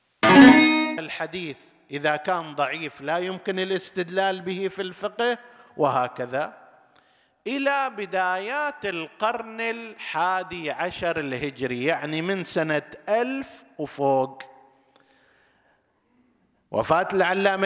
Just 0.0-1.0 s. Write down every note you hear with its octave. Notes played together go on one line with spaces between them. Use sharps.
A2
F#3
C#4
B3
D#4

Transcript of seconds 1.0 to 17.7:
الحديث إذا كان ضعيف لا يمكن الاستدلال به في الفقه وهكذا. إلى بدايات القرن الحادي عشر الهجري يعني من سنة ألف وفوق. وفاة العلامة